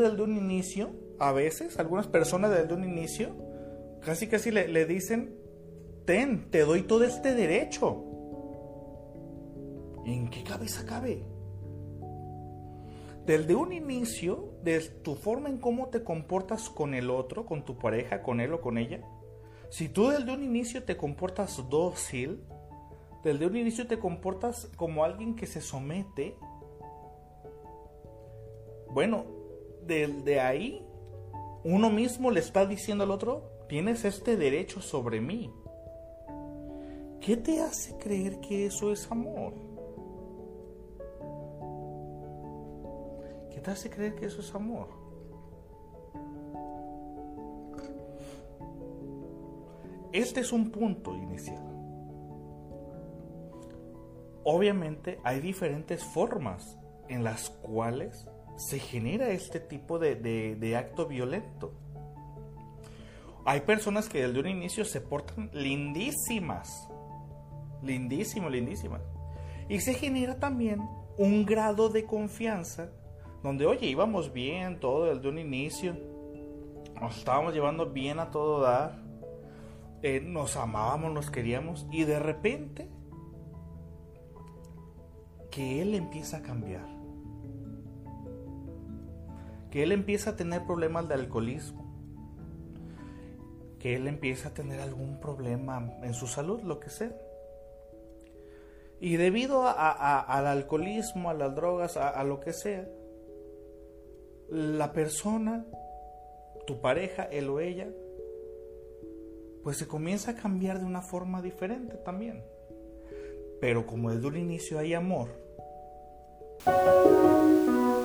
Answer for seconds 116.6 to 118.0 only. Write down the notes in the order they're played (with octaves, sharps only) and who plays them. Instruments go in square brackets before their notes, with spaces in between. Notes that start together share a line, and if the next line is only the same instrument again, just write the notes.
[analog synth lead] F#4 [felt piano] C#5 F#5
[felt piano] C#5 F#5
[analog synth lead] D#4 [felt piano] G#4
[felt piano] F#4
[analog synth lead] B3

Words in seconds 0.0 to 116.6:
desde un inicio, a veces, algunas personas desde un inicio, casi casi le, le dicen, ten, te doy todo este derecho. ¿En qué cabeza cabe? Desde un inicio, de tu forma en cómo te comportas con el otro, con tu pareja, con él o con ella, si tú desde un inicio te comportas dócil, desde un inicio te comportas como alguien que se somete, bueno, desde ahí uno mismo le está diciendo al otro, tienes este derecho sobre mí. ¿Qué te hace creer que eso es amor? te hace creer que eso es amor? Este es un punto inicial. Obviamente hay diferentes formas en las cuales se genera este tipo de, acto violento. Hay personas que desde un inicio se portan lindísimas, lindísimo, lindísimas. Y se genera también un grado de confianza donde, oye, íbamos bien todo desde un inicio, nos estábamos llevando bien a todo dar, eh, nos amábamos, nos queríamos, y de repente, que él empieza a cambiar, que él empieza a tener problemas de alcoholismo, que él empieza a tener algún problema en su salud, lo que sea. Y debido al alcoholismo, a las drogas, a lo que sea, la persona, tu pareja, él o ella, pues se comienza a cambiar de una forma diferente también. Pero como desde un inicio hay amor,